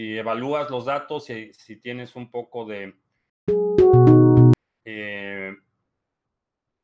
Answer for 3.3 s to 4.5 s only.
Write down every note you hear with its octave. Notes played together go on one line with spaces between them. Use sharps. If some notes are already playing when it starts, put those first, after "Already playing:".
F#3 G#4
F#4
B2
D#4
B2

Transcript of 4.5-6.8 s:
eh,